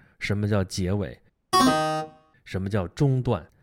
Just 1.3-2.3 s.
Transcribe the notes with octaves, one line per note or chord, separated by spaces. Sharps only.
F#4
C4
D#3